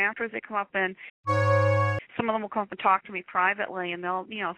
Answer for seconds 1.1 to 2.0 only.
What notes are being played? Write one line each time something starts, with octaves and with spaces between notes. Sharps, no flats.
G#2 C#5 C#6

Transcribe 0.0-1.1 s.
afterwards they come up and